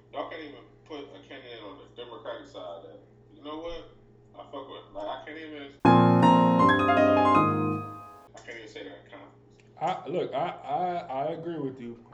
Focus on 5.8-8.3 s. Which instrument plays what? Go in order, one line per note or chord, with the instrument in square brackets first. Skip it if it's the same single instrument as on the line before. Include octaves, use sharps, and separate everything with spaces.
[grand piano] A#2 F3 C4 [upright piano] G#5
[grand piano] A#2 F3 C4 [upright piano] A#5
[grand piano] G2 G3 C4 [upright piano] C6
[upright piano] G#6
D#6
F5
[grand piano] G2 G3 C4 [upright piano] D#5
[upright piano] D#5
G#5
C6
[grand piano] G#2 D#3 A#3 F4 [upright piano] D#6